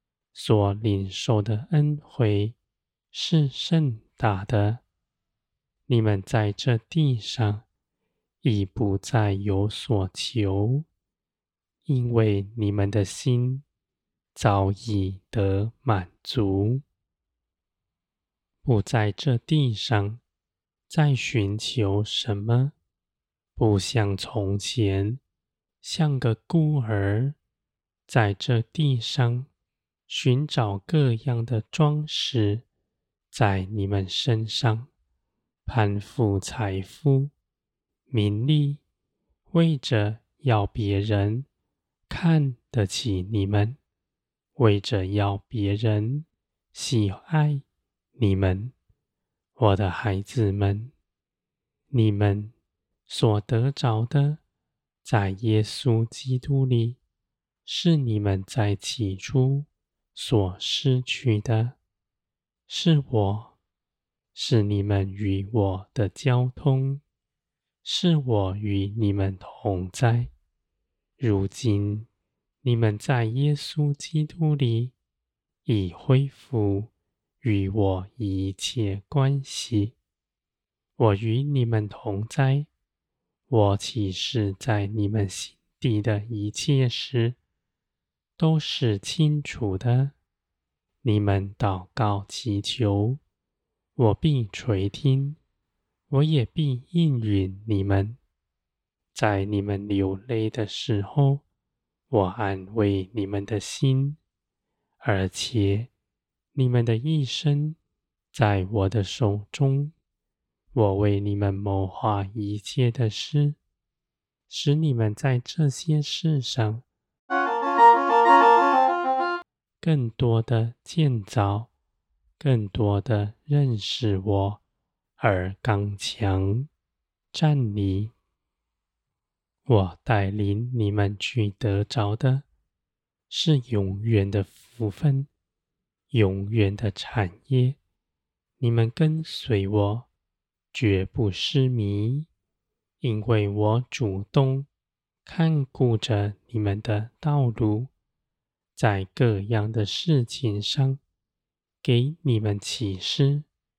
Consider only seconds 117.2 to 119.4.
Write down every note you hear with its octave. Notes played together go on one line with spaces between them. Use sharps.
C#4 F4 F#5
A#3 A5
C#4 F4 A5
A#3 A#5
C#4 F4
A#3 A5
C#4 F4 A#5
A#3 A5
C#4 F4
C4
F4
C4
F4